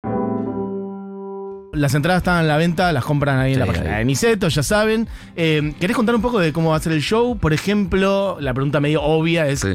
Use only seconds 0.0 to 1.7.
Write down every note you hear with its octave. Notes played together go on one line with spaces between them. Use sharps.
A2 G3 G#3 B3 C4
G3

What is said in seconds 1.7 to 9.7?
Las entradas están a la venta, las compran ahí en la página ahí. de Niceto, ya saben. Eh, ¿Querés contar un poco de cómo va a ser el show? Por ejemplo, la pregunta medio obvia es: Sí.